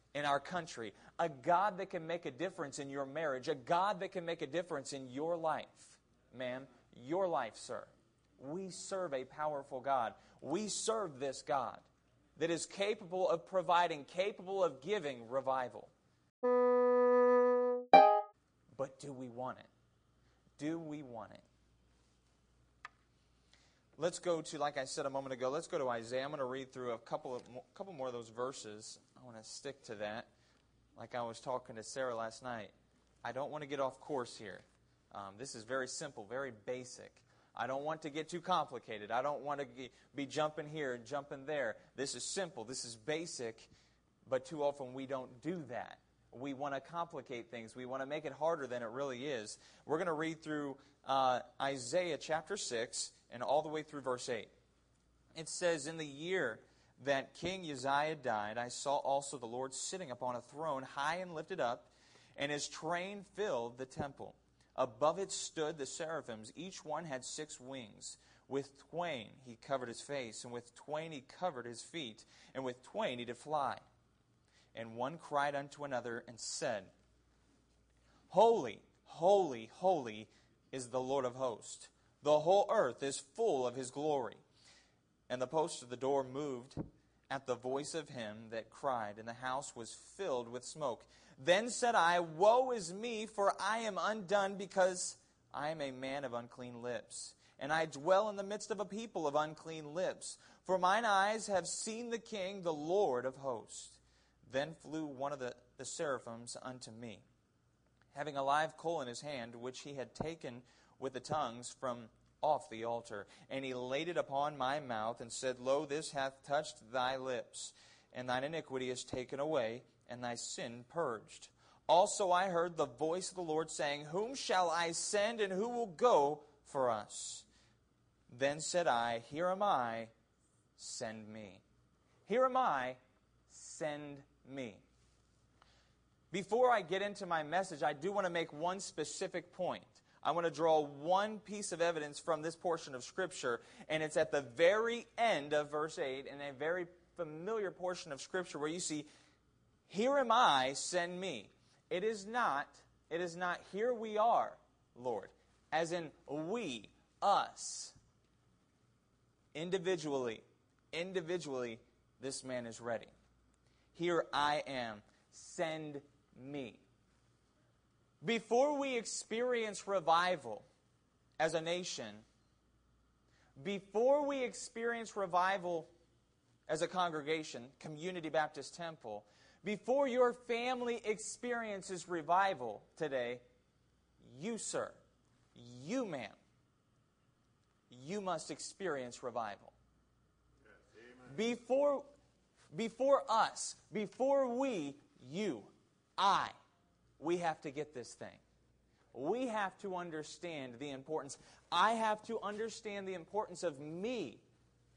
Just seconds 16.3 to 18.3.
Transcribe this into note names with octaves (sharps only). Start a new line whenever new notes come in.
B3
G#4 D#5 G5